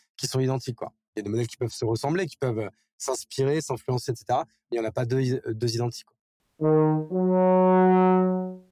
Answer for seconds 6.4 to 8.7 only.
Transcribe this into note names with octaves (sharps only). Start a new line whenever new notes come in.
D#3
F#3